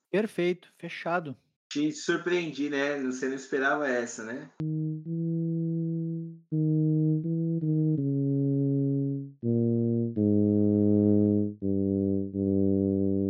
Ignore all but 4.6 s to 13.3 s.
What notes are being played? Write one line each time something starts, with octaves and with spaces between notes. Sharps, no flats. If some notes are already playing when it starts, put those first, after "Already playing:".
Already playing: D#3
E3
D#3
E3
D#3
C#3
A#2
G#2
G2
G2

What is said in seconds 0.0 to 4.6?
Perfeito, fechado. Te surpreendi, né? Você não esperava essa, né?